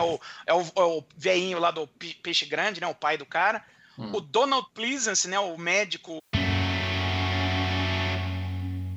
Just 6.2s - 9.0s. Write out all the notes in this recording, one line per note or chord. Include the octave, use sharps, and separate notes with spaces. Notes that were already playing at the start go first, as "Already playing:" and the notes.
F#2 F#3 A3 A#3 C#4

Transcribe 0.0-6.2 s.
o, é o, é o veinho lá do Pe- Peixe Grande, né? O pai do cara. Hum. O Donald Pleasance, né? O médico